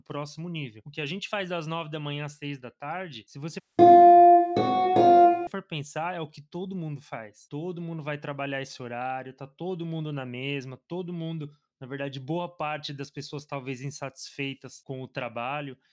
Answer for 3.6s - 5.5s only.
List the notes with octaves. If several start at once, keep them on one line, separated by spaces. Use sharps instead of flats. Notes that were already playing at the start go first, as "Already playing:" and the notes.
F4
F#4
F4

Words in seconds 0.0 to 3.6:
próximo nível. O que a gente faz das nove da manhã às seis da tarde, se você